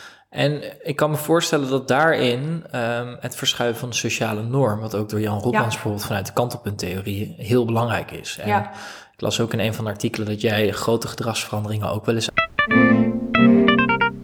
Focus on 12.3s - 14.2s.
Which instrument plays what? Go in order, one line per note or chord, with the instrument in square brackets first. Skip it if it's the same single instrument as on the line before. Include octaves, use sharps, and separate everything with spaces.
[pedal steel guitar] E5
D5
[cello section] A#2 A3 C4 [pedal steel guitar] D5
[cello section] C3 G3 A#3 [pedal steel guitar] E5
[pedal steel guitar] D5
C5
A#4
A#4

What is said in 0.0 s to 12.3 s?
En ik kan me voorstellen dat daarin um, het verschuiven van de sociale norm, wat ook door Jan Rotmans ja. bijvoorbeeld vanuit de kantelpunttheorie heel belangrijk is. En ja. Ik las ook in een van de artikelen dat jij grote gedragsveranderingen ook wel eens